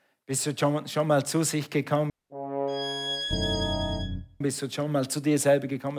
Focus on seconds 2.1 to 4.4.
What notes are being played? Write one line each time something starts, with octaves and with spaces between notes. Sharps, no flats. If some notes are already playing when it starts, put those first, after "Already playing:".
C#3
G#6
E1 F#2 A2 D#4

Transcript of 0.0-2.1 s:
Bist du schon, schon mal zu sich gekommen?